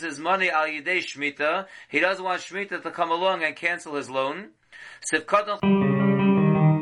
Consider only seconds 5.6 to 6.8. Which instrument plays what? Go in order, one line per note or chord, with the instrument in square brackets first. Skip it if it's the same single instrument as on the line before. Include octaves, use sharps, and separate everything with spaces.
[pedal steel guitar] G3
C#3
G3
G3
D#3
D#3